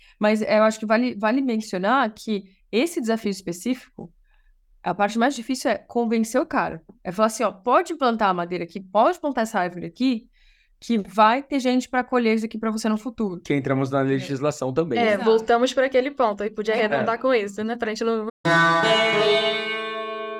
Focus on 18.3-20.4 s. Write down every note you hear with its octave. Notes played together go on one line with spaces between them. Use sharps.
E3
A3
G#3
A3